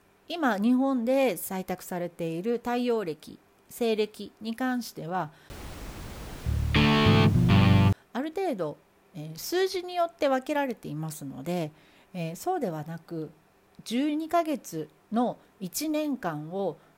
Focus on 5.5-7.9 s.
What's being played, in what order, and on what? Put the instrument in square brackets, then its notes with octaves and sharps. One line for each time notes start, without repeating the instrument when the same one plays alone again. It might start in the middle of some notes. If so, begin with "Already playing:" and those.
[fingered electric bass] D1
[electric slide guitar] D3 A3
[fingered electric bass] G#2 C3 E3
G#1 B2 F3
[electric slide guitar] G2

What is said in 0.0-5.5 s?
今日本で採択されている太陽暦西暦に関しては